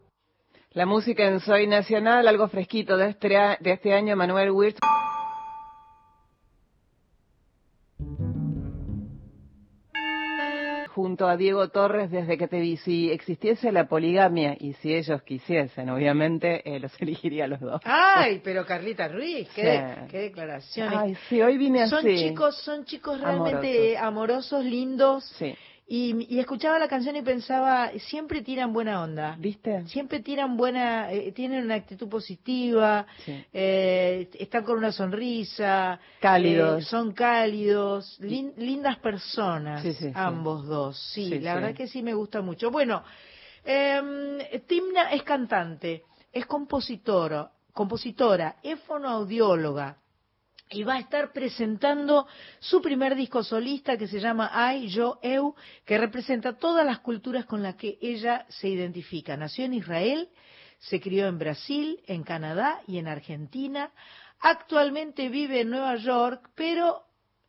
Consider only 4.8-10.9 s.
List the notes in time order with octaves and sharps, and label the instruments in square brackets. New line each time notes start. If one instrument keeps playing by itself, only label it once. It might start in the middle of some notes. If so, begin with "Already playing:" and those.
[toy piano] A5 D6
[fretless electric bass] C#2 D3
G2 E3 B3
D#3 A3 C#4
E1 B1 F#2 C#3
E1
C#2 G#2
[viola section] D#4 [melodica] A5 [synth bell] G#6 C#7 F7
[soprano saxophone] D4